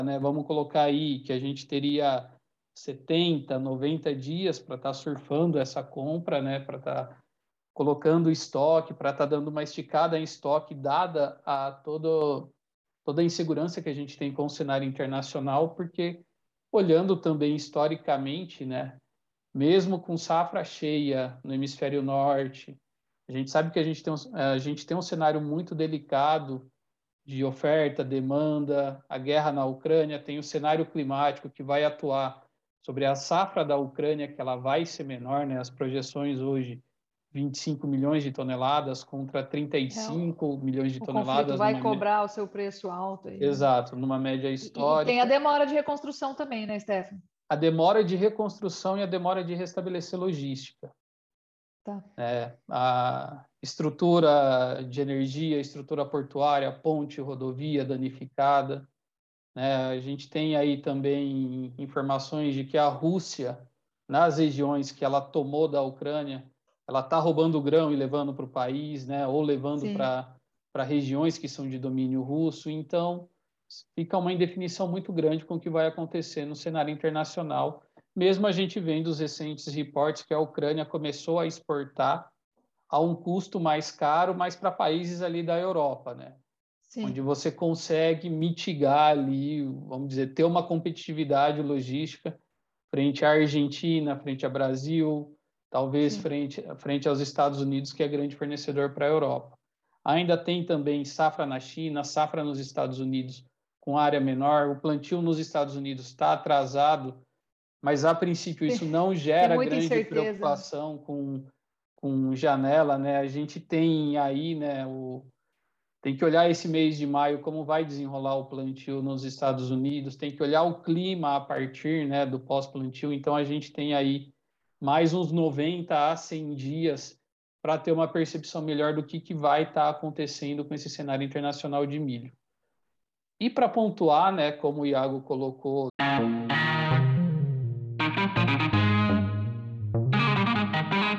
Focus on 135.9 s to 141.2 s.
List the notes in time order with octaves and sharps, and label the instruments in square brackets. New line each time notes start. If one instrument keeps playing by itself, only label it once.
[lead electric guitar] C#3
[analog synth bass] A#2
[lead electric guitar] C#3
D#3
[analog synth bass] C3
F3
D#3
C#3
C3
A#2
[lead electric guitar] D#3
G3
[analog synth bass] A#2 [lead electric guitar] F3
[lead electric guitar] C#3
D#3
[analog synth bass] G#2 [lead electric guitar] G#3
[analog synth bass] G2
G#2
A#2
G#2
A#2
C3
[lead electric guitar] G#3
[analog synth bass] C#3 [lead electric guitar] A#3
[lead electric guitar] G#3
[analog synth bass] A#2 [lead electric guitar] G3
[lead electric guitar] A#3
[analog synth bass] G#2 [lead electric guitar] G#3
[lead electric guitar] D#3
G3
G#3